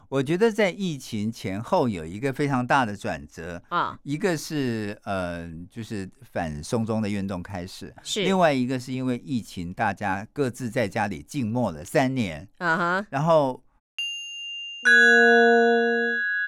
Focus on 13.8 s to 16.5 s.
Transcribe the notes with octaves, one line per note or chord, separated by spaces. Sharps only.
F7
A#3 F#6 G#6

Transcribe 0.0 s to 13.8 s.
我觉得在疫情前后有一个非常大的转折，啊，一个是呃，就是反送中的运动开始，是。另外一个是因为疫情，大家各自在家里静默了三年，啊哈，然后